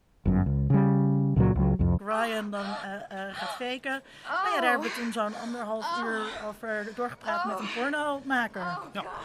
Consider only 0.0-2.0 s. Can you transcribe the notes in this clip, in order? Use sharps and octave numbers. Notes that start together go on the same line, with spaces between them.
G1 F#2
C#2
C#3 G3
C#2 A#2 C#3 F#3
C#2 F#3
C2 F2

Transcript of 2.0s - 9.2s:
Ryan dan eh, eh, gaat faken. Nou ja, daar hebben we toen zo'n anderhalf uur over doorgepraat met een pornomaker. Ja,